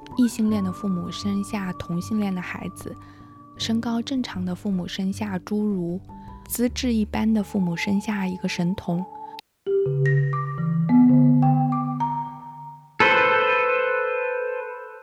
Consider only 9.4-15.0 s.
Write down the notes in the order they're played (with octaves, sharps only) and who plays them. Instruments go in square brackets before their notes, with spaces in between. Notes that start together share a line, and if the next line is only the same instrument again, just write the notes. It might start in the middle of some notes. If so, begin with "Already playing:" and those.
[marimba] G4
C#3
A#6
D6
E3
B3
D3
G5
D6
A#5
[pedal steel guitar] A4 B4 C5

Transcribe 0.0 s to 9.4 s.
异性恋的父母生下同性恋的孩子，身高正常的父母生下侏儒，资质一般的父母生下一个神童，